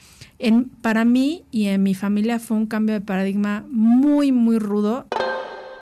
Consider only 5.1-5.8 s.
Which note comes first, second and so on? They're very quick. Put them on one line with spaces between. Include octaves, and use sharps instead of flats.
B4 A4 C5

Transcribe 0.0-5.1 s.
En, para mí y en mi familia fue un cambio de paradigma muy, muy rudo